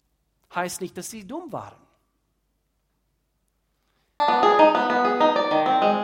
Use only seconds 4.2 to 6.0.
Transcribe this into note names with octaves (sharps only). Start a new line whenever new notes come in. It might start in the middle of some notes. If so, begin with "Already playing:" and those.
Already playing: D4
B3
G#4
D#4
B3
B3
G#4
D#4
D5
D#3
C4
G#3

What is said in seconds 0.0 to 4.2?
heißt nicht, dass sie dumm waren.